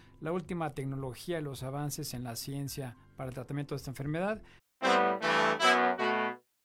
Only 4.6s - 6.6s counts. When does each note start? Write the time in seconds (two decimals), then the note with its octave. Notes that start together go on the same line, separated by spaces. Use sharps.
4.81 A2 G3 B3 C4
5.20 G2 E3 A3
5.59 F#2 F#3 B3 E4
5.97 B2 A3 F#4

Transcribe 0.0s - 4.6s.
la última tecnología y los avances en la ciencia para el tratamiento de esta enfermedad.